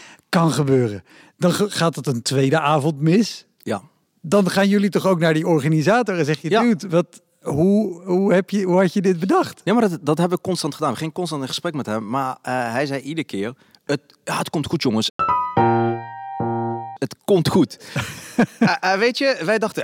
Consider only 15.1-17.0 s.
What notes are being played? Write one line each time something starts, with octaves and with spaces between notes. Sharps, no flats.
E6
B5 D#6
A#2 G5 A#5
A#2